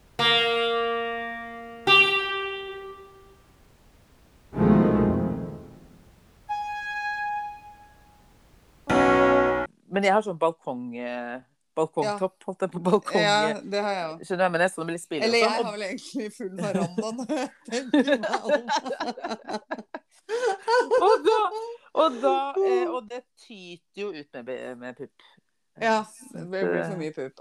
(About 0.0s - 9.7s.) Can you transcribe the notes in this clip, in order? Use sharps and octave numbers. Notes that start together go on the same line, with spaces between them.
A#3
G4
C2 B2 D#3 F3 G#3 A3
F2
G#5
B1 B2 C#4